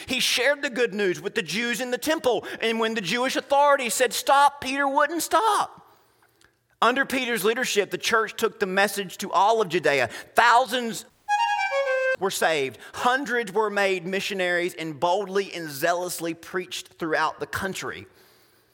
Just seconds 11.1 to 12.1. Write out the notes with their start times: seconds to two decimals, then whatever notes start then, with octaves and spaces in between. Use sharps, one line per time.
11.28 G#5
11.38 A#5
11.47 G#5
11.57 G5
11.71 C#5
11.85 C5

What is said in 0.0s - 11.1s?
He shared the good news with the Jews in the temple. And when the Jewish authorities said stop, Peter wouldn't stop. Under Peter's leadership, the church took the message to all of Judea. Thousands